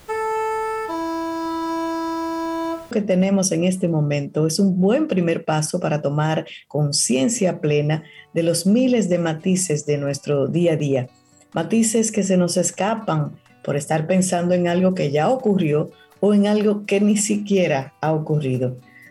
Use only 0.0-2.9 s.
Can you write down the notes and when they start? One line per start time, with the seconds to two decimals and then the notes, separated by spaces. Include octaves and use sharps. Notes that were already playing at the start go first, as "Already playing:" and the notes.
0.09 A4
0.89 E4